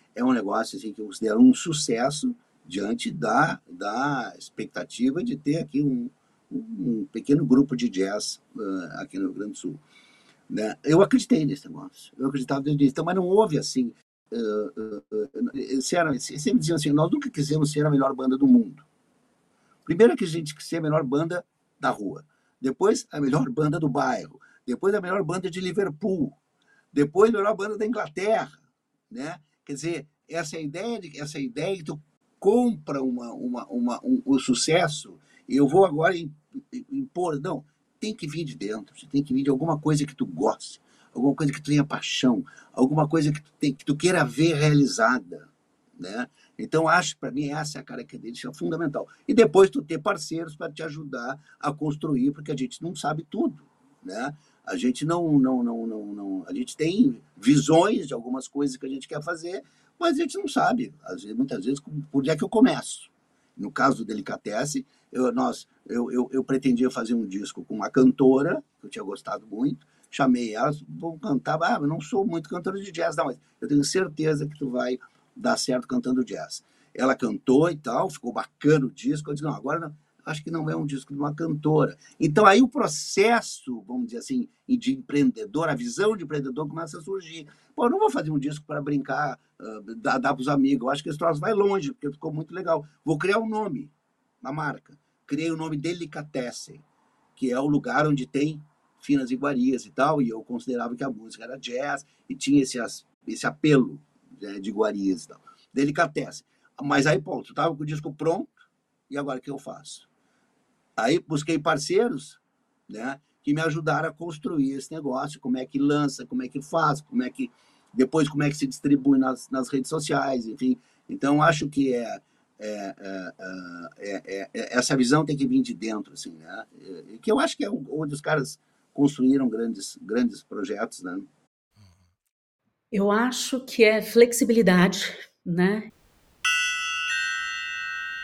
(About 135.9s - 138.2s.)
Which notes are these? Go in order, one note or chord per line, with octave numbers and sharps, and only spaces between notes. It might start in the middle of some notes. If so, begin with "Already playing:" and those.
E6 F#6 B6 E7 F7 G7
G6 A#6 E7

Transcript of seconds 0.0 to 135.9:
é um negócio assim, que eu considero um sucesso diante da, da expectativa de ter aqui um, um pequeno grupo de jazz uh, aqui no Rio Grande do Sul. Né? Eu acreditei nesse negócio, eu acreditava desde isso, então, mas não houve assim. Uh, uh, sempre diziam assim: nós nunca quisemos ser a melhor banda do mundo. Primeiro que a gente quis ser a melhor banda da rua, depois a melhor banda do bairro, depois a melhor banda de Liverpool, depois melhor banda da Inglaterra, né? Quer dizer, essa ideia de essa ideia que tu compra uma, uma, uma, um, um sucesso, eu vou agora impor. Não, tem que vir de dentro, tem que vir de alguma coisa que tu goste, alguma coisa que tu tenha paixão, alguma coisa que tu, tem, que tu queira ver realizada. Né? Então, acho para mim essa é a característica fundamental. E depois tu ter parceiros para te ajudar a construir, porque a gente não sabe tudo. Né? A gente não, não, não, não, não, a gente tem visões de algumas coisas que a gente quer fazer, mas a gente não sabe, às vezes, muitas vezes, por onde é que eu começo. No caso do Delicatesse, eu, nós, eu, eu, eu pretendia fazer um disco com uma cantora, que eu tinha gostado muito, chamei ela, vou cantar, ah, eu não sou muito cantora de jazz, não, mas eu tenho certeza que tu vai dar certo cantando jazz. Ela cantou e tal, ficou bacana o disco, eu disse, não, agora não, acho que não é um disco de uma cantora. Então aí o processo, vamos dizer assim, de empreendedor, a visão de empreendedor começa a surgir. Pô, eu não vou fazer um disco para brincar, uh, dar, dar para os amigos. Eu acho que esse troço vai longe, porque ficou muito legal. Vou criar um nome, uma marca. Criei o nome Delicatessen, que é o lugar onde tem finas iguarias e tal, e eu considerava que a música era jazz e tinha esse, esse apelo né, de iguarias e tal. Delicatessen. Mas aí, ponto, estava com o disco pronto, e agora o que eu faço? Aí busquei parceiros, né, que me ajudaram a construir esse negócio, como é que lança, como é que faz, como é que depois como é que se distribui nas, nas redes sociais, enfim. Então acho que é, é, é, é, essa visão tem que vir de dentro, assim, né? Que eu acho que é onde os caras construíram grandes grandes projetos, né? Eu acho que é flexibilidade, né?